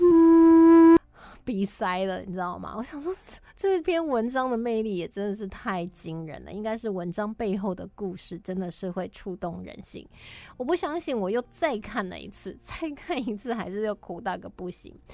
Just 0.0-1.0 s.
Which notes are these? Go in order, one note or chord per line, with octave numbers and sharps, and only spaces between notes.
F4
E4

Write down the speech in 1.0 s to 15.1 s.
鼻塞了，你知道吗？我想说，这篇文章的魅力也真的是太惊人了。应该是文章背后的故事真的是会触动人心。我不相信，我又再看了一次， 再看一次还是又哭到个不行。